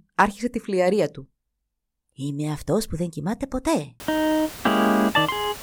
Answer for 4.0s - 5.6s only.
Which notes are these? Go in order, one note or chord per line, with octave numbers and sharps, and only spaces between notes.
D#4
G#3 A#3 C#4 E4 G4
D#3 D5 A5
G#4 C6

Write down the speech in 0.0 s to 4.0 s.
άρχισε τη φλιαρία του. «Είμαι αυτός που δεν κοιμάται ποτέ.